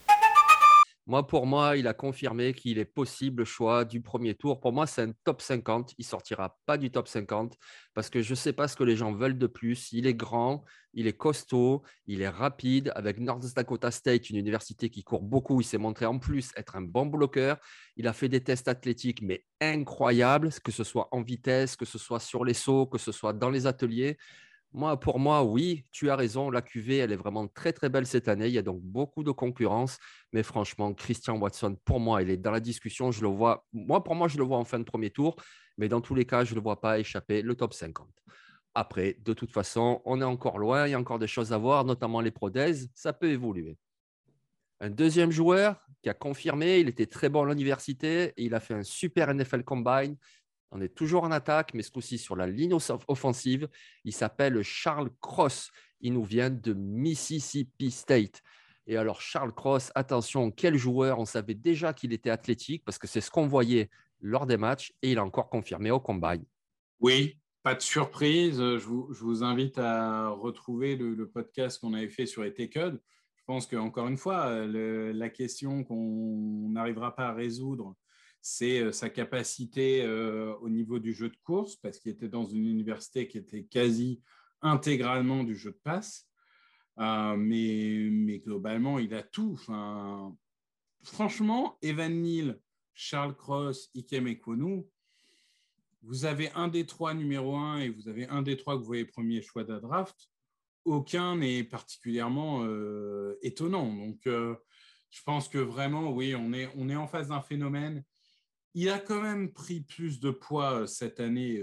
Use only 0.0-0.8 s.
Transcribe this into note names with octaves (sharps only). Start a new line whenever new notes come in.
G#5
A5
D6
D#6
D6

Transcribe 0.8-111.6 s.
Moi, pour moi, il a confirmé qu'il est possible le choix du premier tour. Pour moi, c'est un top 50. Il sortira pas du top 50 parce que je ne sais pas ce que les gens veulent de plus. Il est grand, il est costaud, il est rapide. Avec North Dakota State, une université qui court beaucoup, il s'est montré en plus être un bon bloqueur. Il a fait des tests athlétiques, mais incroyables, que ce soit en vitesse, que ce soit sur les sauts, que ce soit dans les ateliers. Moi, pour moi, oui, tu as raison. La QV, elle est vraiment très, très belle cette année. Il y a donc beaucoup de concurrence. Mais franchement, Christian Watson, pour moi, il est dans la discussion. Je le vois, moi, pour moi, je le vois en fin de premier tour. Mais dans tous les cas, je ne le vois pas échapper le top 50. Après, de toute façon, on est encore loin. Il y a encore des choses à voir, notamment les prodèses. Ça peut évoluer. Un deuxième joueur qui a confirmé, il était très bon à l'université il a fait un super NFL Combine. On est toujours en attaque, mais ce coup-ci sur la ligne offensive. Il s'appelle Charles Cross. Il nous vient de Mississippi State. Et alors, Charles Cross, attention, quel joueur? On savait déjà qu'il était athlétique parce que c'est ce qu'on voyait lors des matchs et il a encore confirmé au combine. Oui, pas de surprise. Je vous, invite à retrouver le, podcast qu'on avait fait sur les Je pense qu'encore une fois, la question qu'on n'arrivera pas à résoudre c'est euh, sa capacité euh, au niveau du jeu de course, parce qu'il était dans une université qui était quasi intégralement du jeu de passe. Euh, mais, globalement, il a tout. franchement, Evan Neal, Charles Cross, Ikem Ekwonu, vous avez un des trois numéro un et vous avez un des trois que vous voyez premier choix de draft. Aucun n'est particulièrement étonnant. Donc, je pense que vraiment, oui, on est, on est en face d'un phénomène il a quand même pris plus de poids euh, cette année.